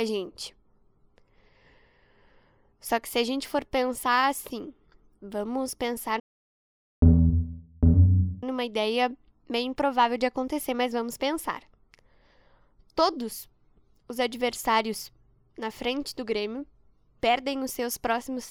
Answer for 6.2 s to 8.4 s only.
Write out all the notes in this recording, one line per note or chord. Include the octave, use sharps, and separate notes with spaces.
E2
E2
F#2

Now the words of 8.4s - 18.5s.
numa ideia meio improvável de acontecer, mas vamos pensar. Todos os adversários na frente do Grêmio perdem os seus próximos